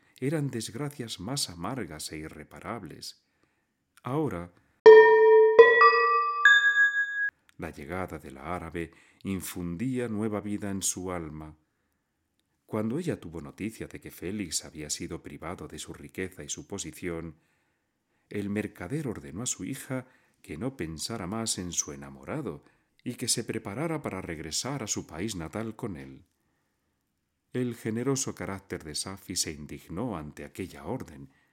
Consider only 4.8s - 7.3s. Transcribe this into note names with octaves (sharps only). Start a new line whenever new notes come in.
A4
A#4
D6
G#6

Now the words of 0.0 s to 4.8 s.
eran desgracias más amargas e irreparables. Ahora,